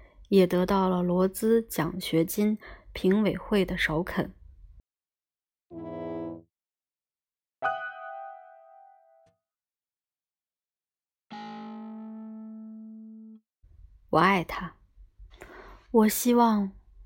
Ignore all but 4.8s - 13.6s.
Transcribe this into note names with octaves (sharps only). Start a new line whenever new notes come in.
E2 G#2 E4
E5 F#5 G5 D#6 F#6
A3 G#5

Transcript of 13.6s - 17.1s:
我爱他，我希望